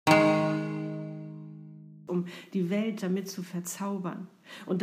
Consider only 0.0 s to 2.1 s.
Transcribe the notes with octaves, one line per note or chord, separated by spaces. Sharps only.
D#3 G#3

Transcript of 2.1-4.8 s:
um die Welt damit zu verzaubern. Und